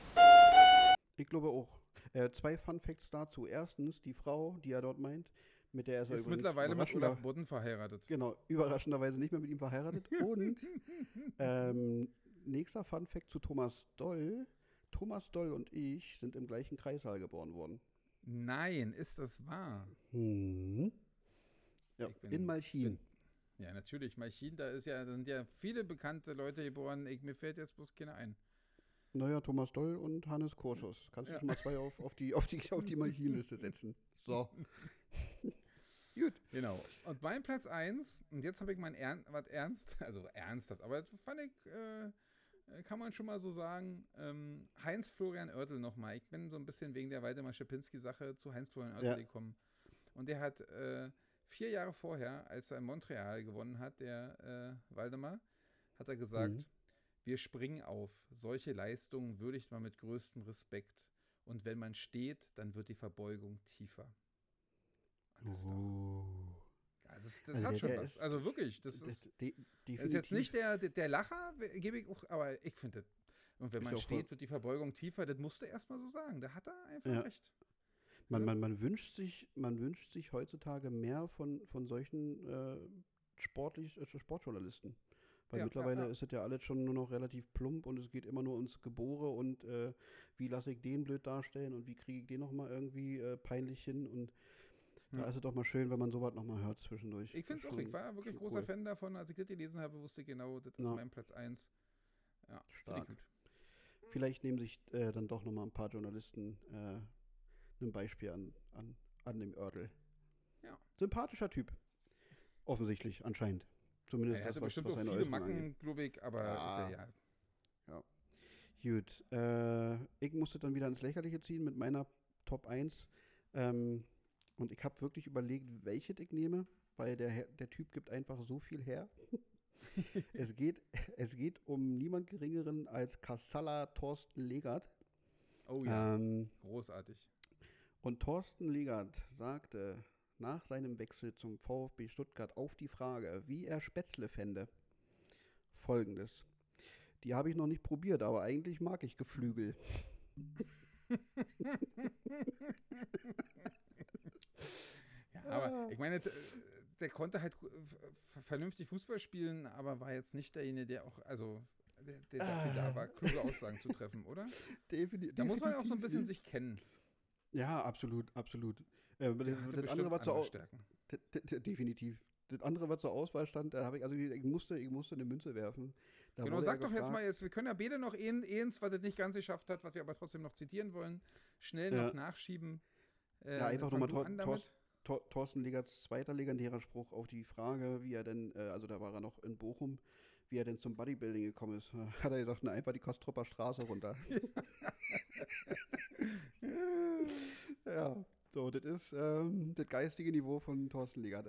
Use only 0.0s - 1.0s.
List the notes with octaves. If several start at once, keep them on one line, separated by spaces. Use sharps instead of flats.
F5
F#5